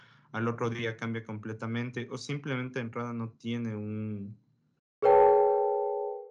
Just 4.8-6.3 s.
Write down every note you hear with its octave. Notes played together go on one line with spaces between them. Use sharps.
G#4 A#4 B4 C#5 G5 A5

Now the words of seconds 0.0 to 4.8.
al otro día cambia completamente o simplemente entrada no tiene un,